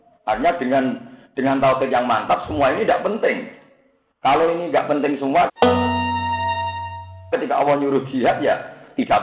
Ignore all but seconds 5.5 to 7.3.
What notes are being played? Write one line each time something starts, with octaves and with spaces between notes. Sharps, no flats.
F#2 B3 E5 A#5